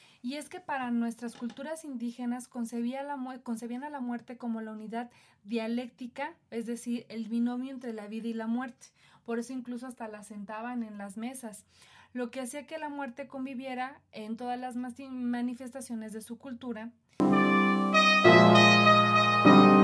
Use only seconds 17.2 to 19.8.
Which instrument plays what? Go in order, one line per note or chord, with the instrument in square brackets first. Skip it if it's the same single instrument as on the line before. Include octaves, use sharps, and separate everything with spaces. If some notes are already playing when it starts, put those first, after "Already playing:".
Already playing: [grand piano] D3 G3 C4 E4
[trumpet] D5
D#5
[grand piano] A#2 F3 G#3 [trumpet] E5
[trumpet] D#5
D#5
D#5
[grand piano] D3 G3 C4 D#4 [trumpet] D#5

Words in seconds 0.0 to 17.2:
Y es que para nuestras culturas indígenas concebía la concebían a la muerte como la unidad dialéctica, es decir, el binomio entre la vida y la muerte. Por eso incluso hasta la sentaban en las mesas, lo que hacía que la muerte conviviera en todas las manifestaciones de su cultura